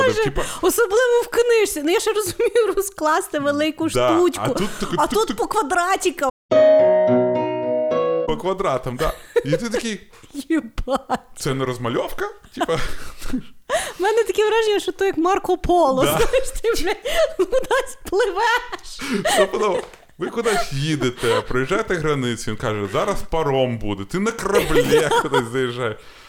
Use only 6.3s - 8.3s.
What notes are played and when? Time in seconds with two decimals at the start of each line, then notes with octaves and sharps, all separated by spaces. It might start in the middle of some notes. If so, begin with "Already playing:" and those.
6.51 C#4 D#5
6.79 F#3
7.07 B2
7.35 D#4
7.63 B3
7.91 E3 C#5